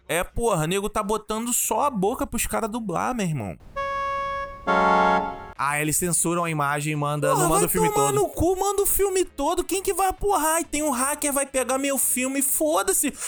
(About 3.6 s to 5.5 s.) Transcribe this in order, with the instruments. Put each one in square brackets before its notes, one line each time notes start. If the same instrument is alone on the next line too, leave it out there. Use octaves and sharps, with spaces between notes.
[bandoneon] C#5
F#3 G#3 C#4 A4 C#5 F5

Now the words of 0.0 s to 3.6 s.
É, porra, nego tá botando só a boca pros caras dublar, meu irmão.